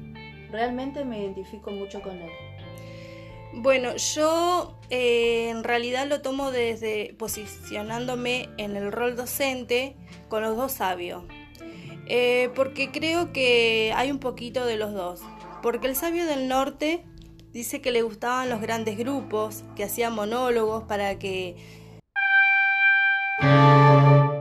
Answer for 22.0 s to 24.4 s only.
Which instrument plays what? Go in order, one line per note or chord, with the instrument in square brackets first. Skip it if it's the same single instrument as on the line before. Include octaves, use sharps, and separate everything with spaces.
[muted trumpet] G5
[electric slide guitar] C#3 [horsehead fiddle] A4 D5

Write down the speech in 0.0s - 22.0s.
Realmente me identifico mucho con él. Bueno, yo eh, en realidad lo tomo desde posicionándome en el rol docente con los dos sabios, eh, porque creo que hay un poquito de los dos, porque el sabio del norte dice que le gustaban los grandes grupos, que hacían monólogos para que